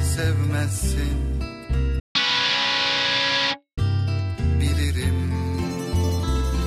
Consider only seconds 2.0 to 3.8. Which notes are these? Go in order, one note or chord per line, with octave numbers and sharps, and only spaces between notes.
C#4 B4